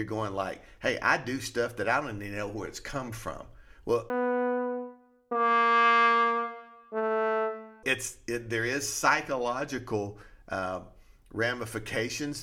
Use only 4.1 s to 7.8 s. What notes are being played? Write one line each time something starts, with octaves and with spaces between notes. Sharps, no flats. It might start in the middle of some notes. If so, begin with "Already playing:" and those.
Already playing: B3
A#3
A3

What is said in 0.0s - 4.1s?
going like, "Hey, I do stuff that I don't even know where it's come from." Well,